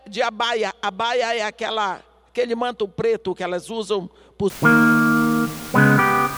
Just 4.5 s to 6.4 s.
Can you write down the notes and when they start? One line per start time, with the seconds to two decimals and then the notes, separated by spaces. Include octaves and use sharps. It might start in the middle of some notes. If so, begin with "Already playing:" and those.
4.63 D#3 A#3
5.74 C#3 G#3 B3
5.98 B3 G4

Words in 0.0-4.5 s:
de abaia. Abaia é aquela, aquele manto preto que elas usam por